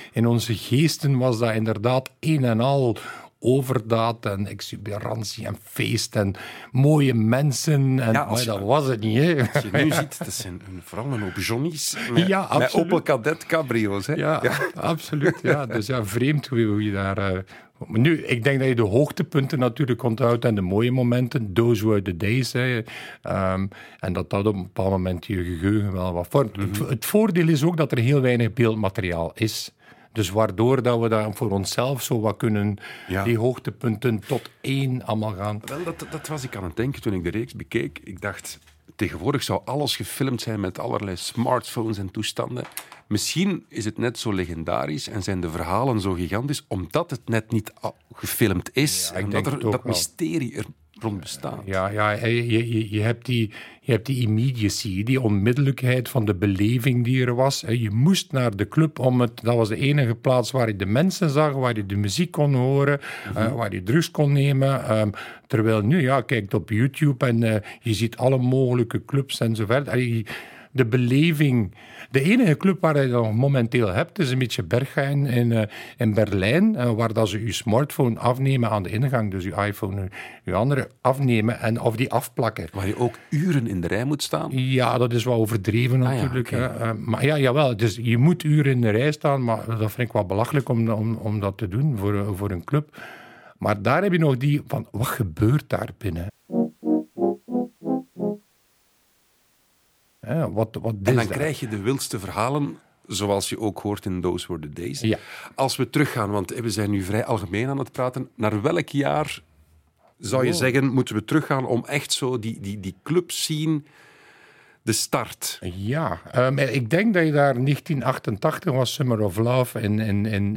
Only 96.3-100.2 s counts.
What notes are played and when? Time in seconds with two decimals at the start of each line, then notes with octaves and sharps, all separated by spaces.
96.50 D#3 F#3 A#3
96.83 F#3 A#3 D#4
97.16 A#2 G3 C4 F4 G#4
97.49 F3 G#3 B3
97.83 E3 G#3 C4
98.16 C3 F3 G#3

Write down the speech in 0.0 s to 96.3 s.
in onze geesten was dat inderdaad een en al overdaad en exuberantie en feest en mooie mensen. En, ja, maar dat was het niet. Hè. Als je nu ziet, dat zijn vooral een hoop Johnny's met, ja, met Opel Kadett cabrio's. Hè? Ja, ja, absoluut. Ja. Dus ja, vreemd hoe, hoe je daar... Uh, nu, ik denk dat je de hoogtepunten natuurlijk onthoudt en de mooie momenten. Those were the days. Hè. Um, en dat dat op een bepaald moment je geheugen wel wat vormt. Mm -hmm. het, het voordeel is ook dat er heel weinig beeldmateriaal is. Dus waardoor dat we daar voor onszelf zo wat kunnen, ja. die hoogtepunten tot één allemaal gaan. Wel, dat, dat was ik aan het denken toen ik de reeks bekeek. Ik dacht, tegenwoordig zou alles gefilmd zijn met allerlei smartphones en toestanden. Misschien is het net zo legendarisch en zijn de verhalen zo gigantisch, omdat het net niet gefilmd is. Ja, en dat er dat mysterie er rond. Ja, ja je, je, je, hebt die, je hebt die immediacy, die onmiddellijkheid van de beleving die er was. Je moest naar de club om het... Dat was de enige plaats waar je de mensen zag, waar je de muziek kon horen, mm -hmm. uh, waar je drugs kon nemen. Um, terwijl nu, ja, kijkt op YouTube en uh, je ziet alle mogelijke clubs en zo verder. De beleving. De enige club waar je dat momenteel hebt, is een beetje Berghain in, uh, in Berlijn, uh, waar dat ze je smartphone afnemen aan de ingang, dus je iPhone, je andere afnemen en of die afplakken. Waar je ook uren in de rij moet staan? Ja, dat is wel overdreven natuurlijk. Ah, ja, okay. uh, maar ja, jawel, dus je moet uren in de rij staan, maar dat vind ik wel belachelijk om, om, om dat te doen voor, voor een club. Maar daar heb je nog die van, wat gebeurt daar binnen?